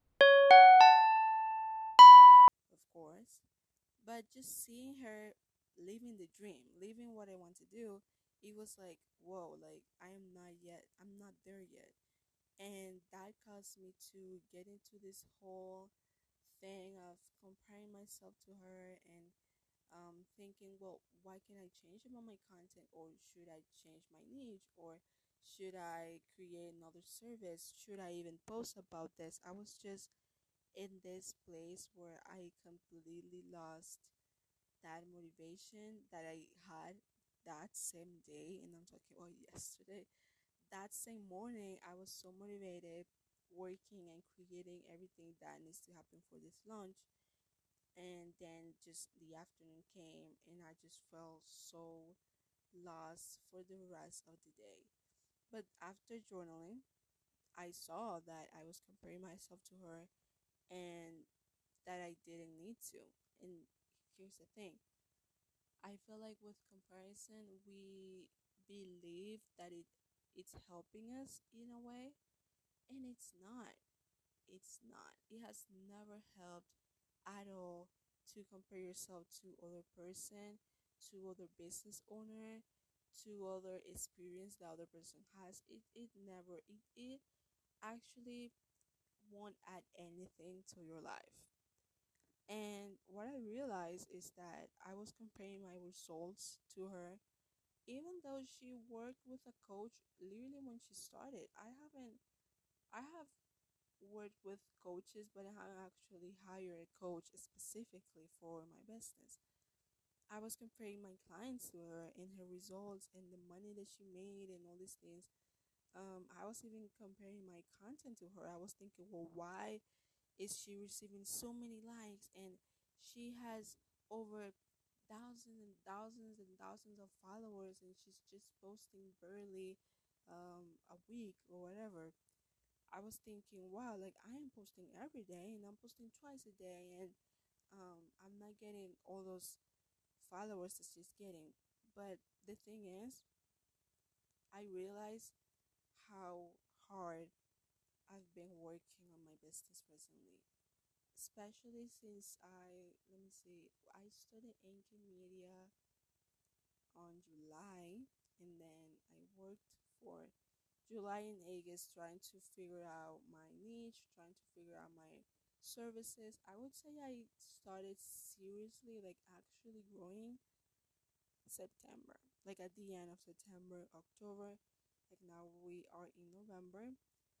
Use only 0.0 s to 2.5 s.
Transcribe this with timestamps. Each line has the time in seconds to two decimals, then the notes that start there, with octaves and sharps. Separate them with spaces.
0.21 C#5
0.51 F#5
0.81 A5
1.99 B5